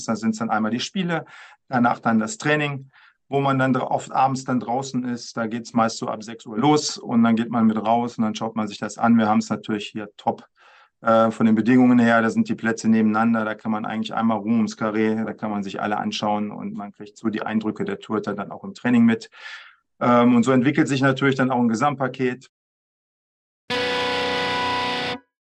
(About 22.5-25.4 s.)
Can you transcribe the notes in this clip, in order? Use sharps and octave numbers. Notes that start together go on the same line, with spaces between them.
F#2 B3 C#4 B4 B5